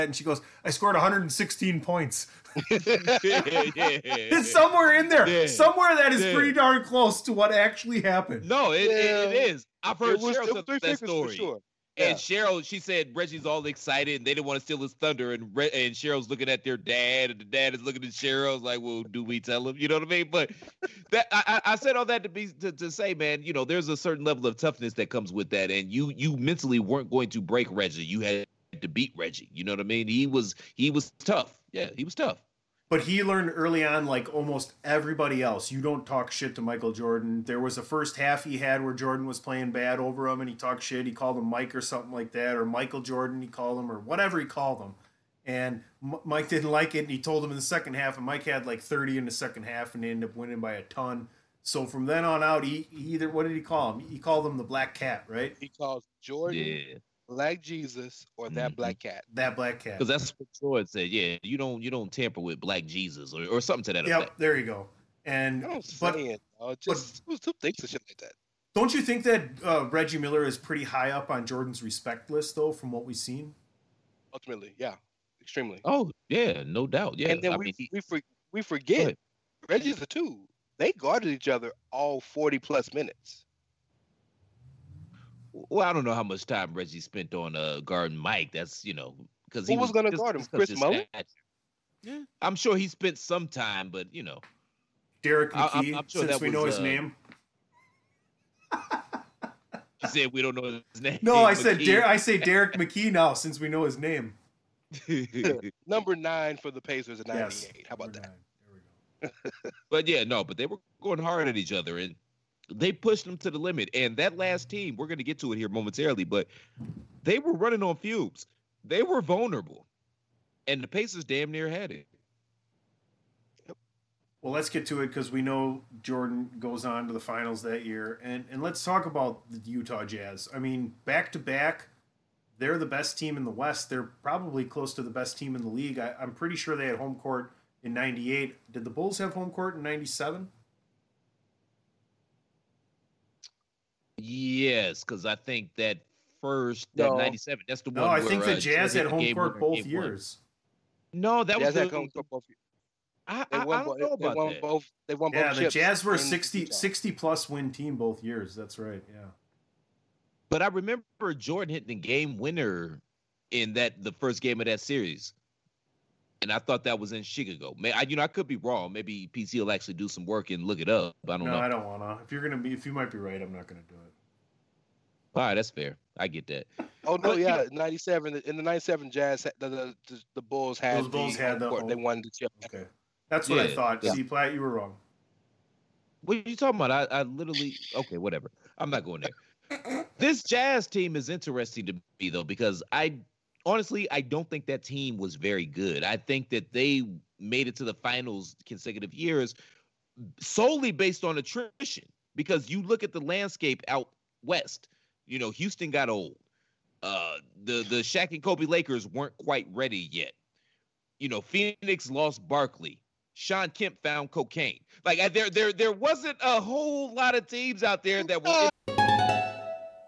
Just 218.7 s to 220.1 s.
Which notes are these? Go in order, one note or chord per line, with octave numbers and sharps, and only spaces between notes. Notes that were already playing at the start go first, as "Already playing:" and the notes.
C#5
G#5
A5
F#5
E5